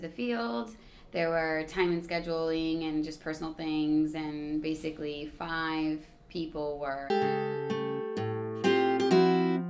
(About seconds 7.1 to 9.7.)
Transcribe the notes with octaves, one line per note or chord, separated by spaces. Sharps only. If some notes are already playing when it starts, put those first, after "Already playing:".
Already playing: G#3 G4 A4
C#3
A3
A2
C4 F4 G4
G4
F3 E4 F#4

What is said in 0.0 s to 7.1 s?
the field. There were time and scheduling and just personal things and basically five people were